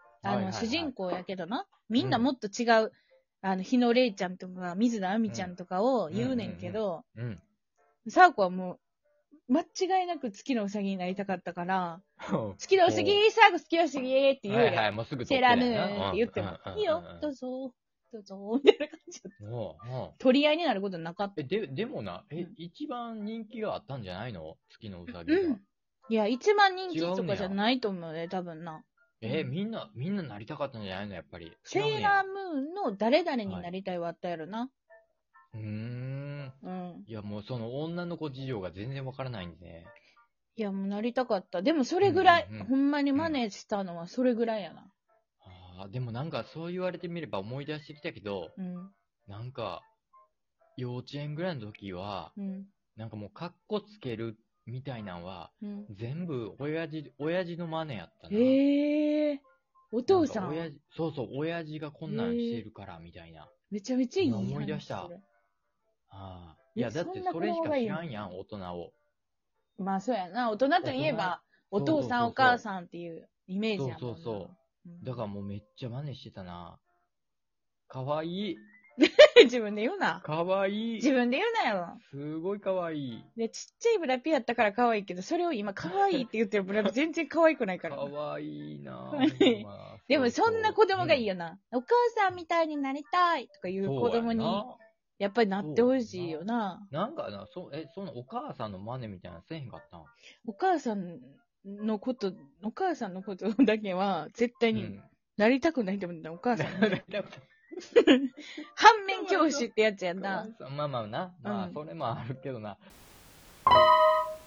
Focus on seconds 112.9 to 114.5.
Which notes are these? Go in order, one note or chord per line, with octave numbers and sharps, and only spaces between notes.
D#5 B5 C6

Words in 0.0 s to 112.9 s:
あの、主人公やけどな。みんなもっと違う、あの、日野玲ちゃんとか、水田亜美ちゃんとかを言うねんけど、うん。サーコはもう、間違いなく月のうさぎになりたかったから、月のうさぎ、サーコ月のうさぎって言う。はいはい、もうすぐセーラームーンって言っても、いいよ、どうぞ。ぞ、どうぞ、みたいな感じで。もううん取り合いになることなかった。え、で、でもな、えうん、一番人気があったんじゃないの？月のうさぎが。うん。いや、一番人気とかじゃないと思うね、多分な。え、みんな、みんななりたかったんじゃないの？やっぱり。セーラームーンの誰々になりたいはあったやろな。ーうーん。うん。いや、もうその女の子事情が全然わからないんでね。いや、もうなりたかった。でもそれぐらい、うんうんうんほんまに真似したのはそれぐらいやな。ああ、でもなんかそう言われてみれば思い出してきたけど、うん。なんか、幼稚園ぐらいの時は、うん。なんかもうカッコつけるみたいなんは、うん。全部親父、親父の真似やったな。へえ。お父さん。なんそうそう、親父がこんなんしてるから、みたいな。めちゃめちゃいい思い出したああ。えいや、だってそれしか知らんやん、大人を。まあそうやな。大人といえば、お父さんお母さんっていうイメージやもんな。そうそうそううんだからもうめっちゃ真似してたな。かわいい。自分で言うな。かわいい。自分で言うなよ。すごいかわいい。で、ちっちゃいブラピやったから可愛いけど、それを今可愛いって言ってるブラピ 全然可愛くないか。からわいいなでもそんな子供がいいよ。よな。お母さんみたいになりたいとかいう子供に、やっぱりなってほしいよな。なんかな、そ、え、そのお母さんの真似みたいなのせえへんかったん？お母さんのこと、お母さんのことだけは絶対にうん。なりたくないと思うんだ。お母さん。だ反面教師ってやつやんな。まあまあな。まあ、うんそれもあるけどな。